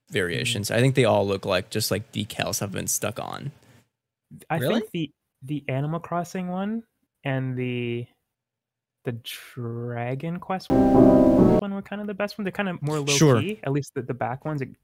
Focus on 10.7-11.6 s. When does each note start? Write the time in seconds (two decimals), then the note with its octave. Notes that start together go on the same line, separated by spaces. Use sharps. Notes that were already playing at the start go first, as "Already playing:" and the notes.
Already playing: B2 G3 C4 E4
10.94 B2 G3 C4 E4
11.38 B2 F#3 A3